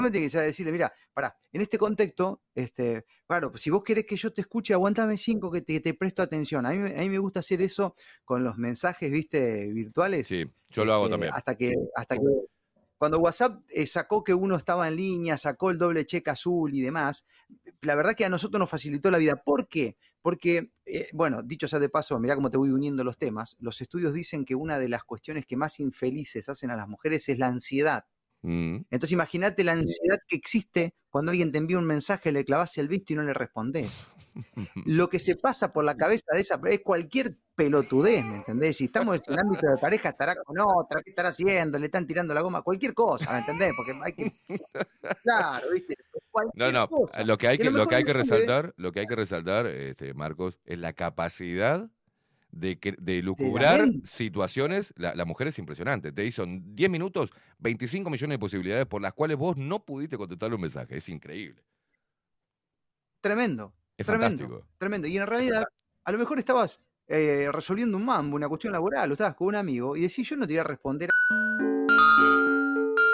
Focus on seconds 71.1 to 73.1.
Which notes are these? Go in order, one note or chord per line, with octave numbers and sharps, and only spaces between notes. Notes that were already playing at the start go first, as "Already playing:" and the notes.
Already playing: F#6
A3
C#4 F#4 A4
A3 F6
D#6
F6
C#4 F#4 A4
C#4
A4
F6